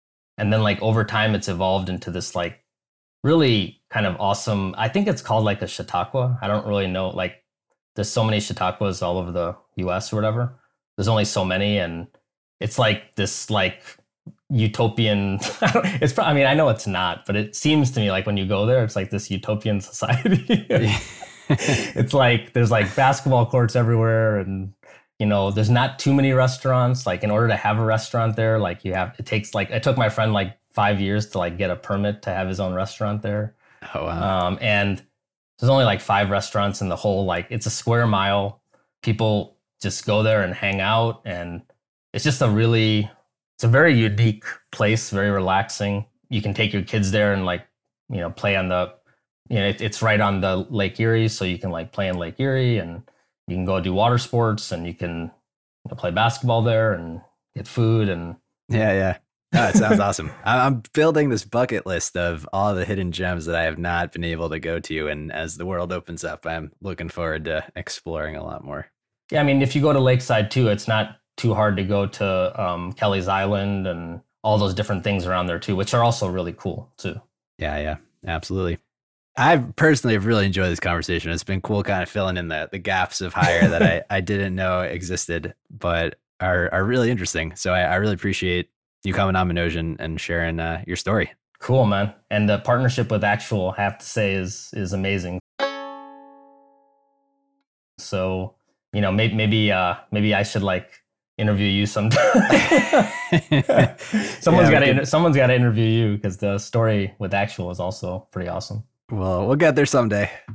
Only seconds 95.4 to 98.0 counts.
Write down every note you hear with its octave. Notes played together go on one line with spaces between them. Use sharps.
C#4 A4 C#5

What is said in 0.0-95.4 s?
And then like over time it's evolved into this like really kind of awesome. I think it's called like a Chautauqua. I don't really know. Like there's so many Chautauquas all over the US or whatever. There's only so many and it's like this like utopian it's I mean I know it's not, but it seems to me like when you go there it's like this utopian society. it's like there's like basketball courts everywhere and you know there's not too many restaurants like in order to have a restaurant there like you have it takes like it took my friend like five years to like get a permit to have his own restaurant there oh wow. um, and there's only like five restaurants in the whole like it's a square mile people just go there and hang out and it's just a really it's a very unique place very relaxing you can take your kids there and like you know play on the you know it, it's right on the lake erie so you can like play in lake erie and you can go do water sports and you can you know, play basketball there and get food and yeah, yeah. Oh, it sounds awesome. I- I'm building this bucket list of all the hidden gems that I have not been able to go to. And as the world opens up, I'm looking forward to exploring a lot more. Yeah, I mean, if you go to Lakeside too, it's not too hard to go to um, Kelly's Island and all those different things around there too, which are also really cool too. Yeah, yeah, absolutely. I personally have really enjoyed this conversation. It's been cool kind of filling in the, the gaps of Hyr that I, I didn't know existed, but are, are really interesting. So I, I really appreciate you coming on and, and sharing uh, your story. Cool, man. And the partnership with Actual, I have to say, is is amazing.